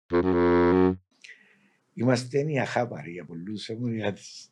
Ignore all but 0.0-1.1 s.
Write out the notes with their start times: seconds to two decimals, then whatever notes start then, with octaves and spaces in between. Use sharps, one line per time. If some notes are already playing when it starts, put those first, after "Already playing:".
0.13 F2
0.23 F#2
0.33 F2
0.73 F#2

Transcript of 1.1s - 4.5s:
Είμαστε οι αχάπαροι για πολλούς ομονιάτες.